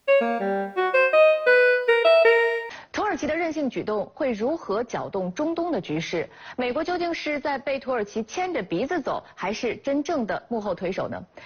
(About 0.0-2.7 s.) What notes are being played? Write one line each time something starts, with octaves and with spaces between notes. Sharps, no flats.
C#5
A#3
G3
F#4
C5
D#5
B4
A#4
E5
A#4